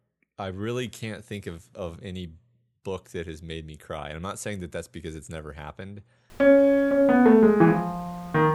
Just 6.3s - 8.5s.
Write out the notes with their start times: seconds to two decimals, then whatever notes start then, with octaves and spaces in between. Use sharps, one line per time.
6.40 C#4
6.91 C#4
7.09 B3
7.26 A3
7.43 G#3
7.60 E3
7.68 F3
8.34 D#3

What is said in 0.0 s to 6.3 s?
I really can't think of of any book that has made me cry. And I'm not saying that that's because it's never happened.